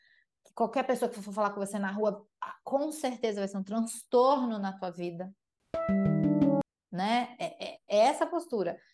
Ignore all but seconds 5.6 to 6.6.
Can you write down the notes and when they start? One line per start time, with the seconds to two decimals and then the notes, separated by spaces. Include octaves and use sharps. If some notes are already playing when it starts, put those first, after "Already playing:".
5.74 E5
5.89 G3
6.05 D#3
6.24 D4
6.42 C#4